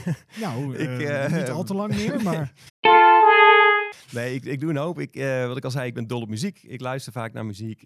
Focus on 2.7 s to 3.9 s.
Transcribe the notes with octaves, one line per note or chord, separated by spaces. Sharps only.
F4 A4
G#4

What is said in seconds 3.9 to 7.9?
nee, ik, ik doe een hoop. Ik, uh, wat ik al zei, ik ben dol op muziek. Ik luister vaak naar muziek.